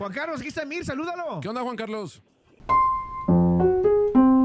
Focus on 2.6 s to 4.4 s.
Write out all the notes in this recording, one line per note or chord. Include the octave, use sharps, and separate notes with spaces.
C6
F2
F#4
G#4
C4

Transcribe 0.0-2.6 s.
Juan Carlos, aquí está Mir, salúdalo. ¿Qué onda, Juan Carlos?